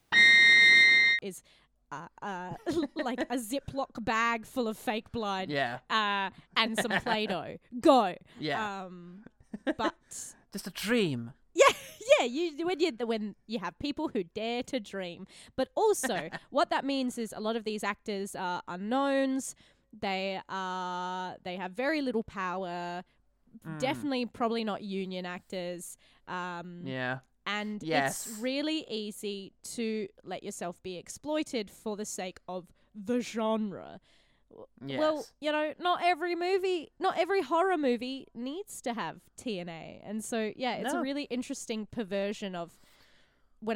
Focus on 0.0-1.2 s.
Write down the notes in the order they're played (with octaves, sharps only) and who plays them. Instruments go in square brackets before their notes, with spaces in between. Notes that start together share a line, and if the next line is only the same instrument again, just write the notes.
[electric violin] A#6 C7